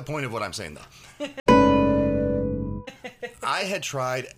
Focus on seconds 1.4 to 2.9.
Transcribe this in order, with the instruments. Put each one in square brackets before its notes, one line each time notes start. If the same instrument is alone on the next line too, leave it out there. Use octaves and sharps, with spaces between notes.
[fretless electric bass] F#1 G#2 [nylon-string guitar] A3 C#4 [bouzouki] B4 [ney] D5